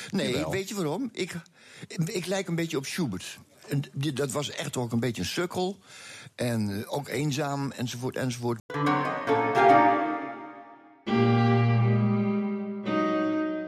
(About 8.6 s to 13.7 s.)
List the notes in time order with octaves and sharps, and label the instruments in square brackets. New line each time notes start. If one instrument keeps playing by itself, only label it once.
[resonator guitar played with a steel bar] D3 B4
F#3 B3 C4 C#5
D#5
A#2 C#4 A4
A#3 F4 G4 G#4 F5 G#5
A#3 C#4 D#4 D5
[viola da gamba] A#2 A#3 G4
G3 G#3
F#3 D#4